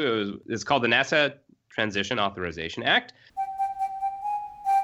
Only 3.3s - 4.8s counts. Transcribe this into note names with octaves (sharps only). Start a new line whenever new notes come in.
G5
G5
G5
G5
G#5
G5